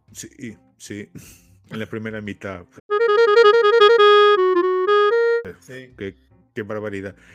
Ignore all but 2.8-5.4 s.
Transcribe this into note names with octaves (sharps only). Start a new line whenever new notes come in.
G#4
A#4
G#4
A#4
G#4
A#4
G#4
A#4
G#4
A#4
G#4
A#4
G#4
F#4
F4
F#4
G#4
A#4